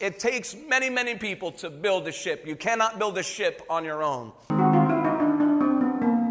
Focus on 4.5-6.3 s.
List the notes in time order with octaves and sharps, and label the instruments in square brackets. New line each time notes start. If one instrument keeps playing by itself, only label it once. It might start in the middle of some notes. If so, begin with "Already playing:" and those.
Already playing: [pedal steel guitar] D#3 G#3 C4
[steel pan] F#4
F4
E4
D#4
D4
D4
C4
B3
A#3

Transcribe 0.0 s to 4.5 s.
It takes many, many people to build a ship. You cannot build a ship on your own.